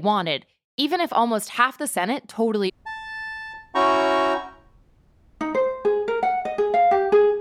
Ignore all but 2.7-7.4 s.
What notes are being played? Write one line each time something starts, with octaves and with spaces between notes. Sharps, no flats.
A5
C#4 E4 F#4 G5 A#5 C#6
D#4
C5
G#4
A#4
F#5
D#5
G#4
F5
G4
G#4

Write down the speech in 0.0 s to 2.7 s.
wanted, even if almost half the Senate totally